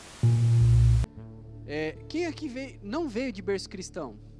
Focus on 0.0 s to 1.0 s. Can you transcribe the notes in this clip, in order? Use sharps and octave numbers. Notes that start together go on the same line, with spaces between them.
A#2
B1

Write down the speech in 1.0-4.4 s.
É, quem aqui veio, não veio de berço cristão?